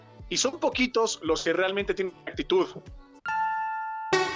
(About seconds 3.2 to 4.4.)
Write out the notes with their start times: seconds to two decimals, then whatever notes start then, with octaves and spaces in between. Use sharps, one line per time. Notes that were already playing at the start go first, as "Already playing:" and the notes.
3.26 A5 F6
4.13 F#4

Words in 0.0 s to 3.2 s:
Y son poquitos los que realmente tienen actitud.